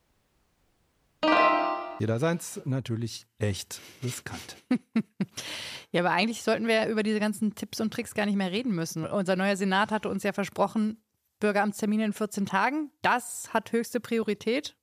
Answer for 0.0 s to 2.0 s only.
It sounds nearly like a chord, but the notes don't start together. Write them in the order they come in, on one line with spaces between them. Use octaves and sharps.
D#4 G4 F4 E5